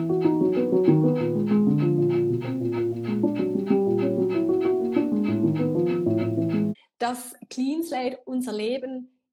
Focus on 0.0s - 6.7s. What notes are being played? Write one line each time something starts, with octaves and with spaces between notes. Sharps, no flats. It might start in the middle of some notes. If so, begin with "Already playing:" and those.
Already playing: E3
F#4
D#4
F#3
B3
F#3
D#3
B3
A#2
G#3
G#3
D3
F3
A#2
A#2
B2
C4
A#2
A#2
A#2
G#3
D4
F#3
G3
G3
A#2
C#4
F#3
E4
F#4
F#4
A#3
D4
G#3
A2
D#3
B3
F3
F3
A2
A2
E3
G#3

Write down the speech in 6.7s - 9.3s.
dass Clean Slate unser Leben